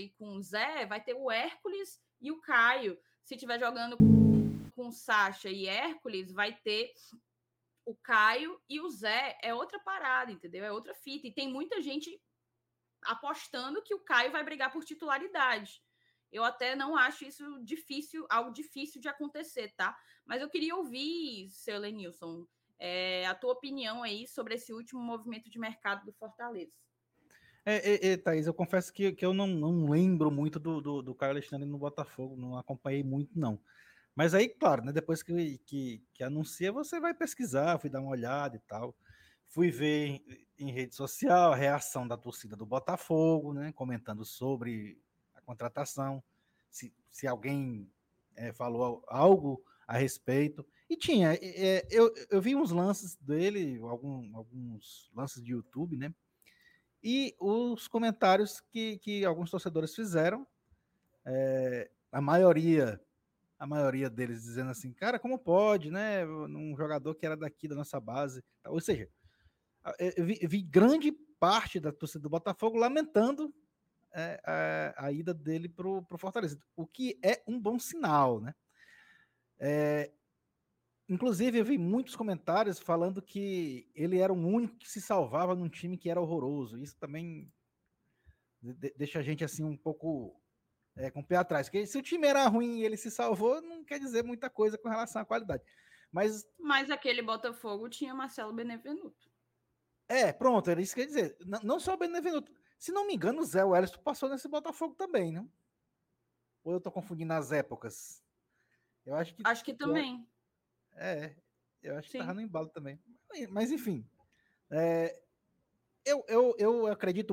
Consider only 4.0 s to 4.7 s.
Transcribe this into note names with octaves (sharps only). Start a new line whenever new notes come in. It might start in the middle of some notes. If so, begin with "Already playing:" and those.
Already playing: A1 G#2 D#3 A3